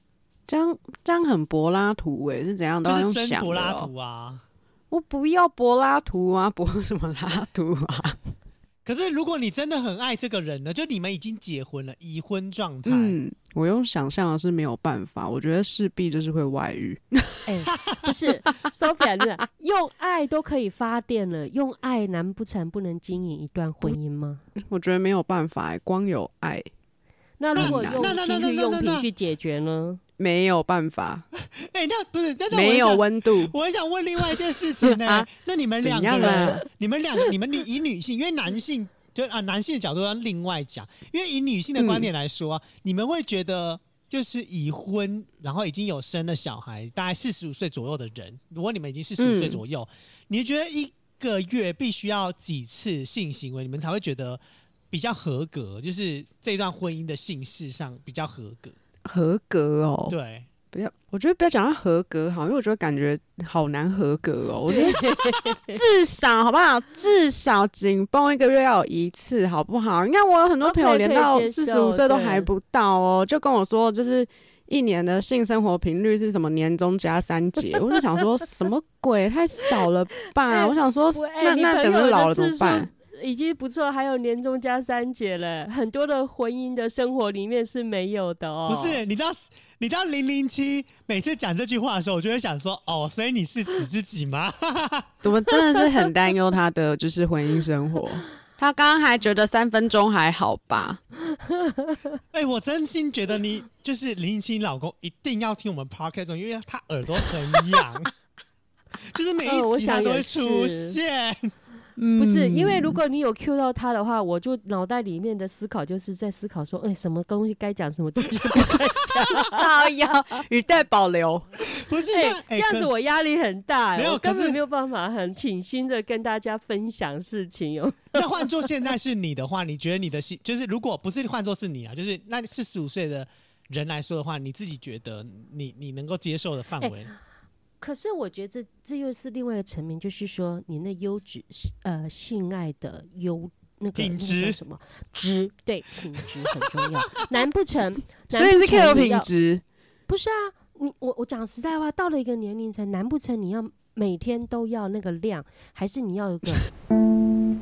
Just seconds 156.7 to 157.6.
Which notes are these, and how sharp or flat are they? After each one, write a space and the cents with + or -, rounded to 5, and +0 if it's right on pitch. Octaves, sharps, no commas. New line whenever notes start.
A3 +0 E4 +40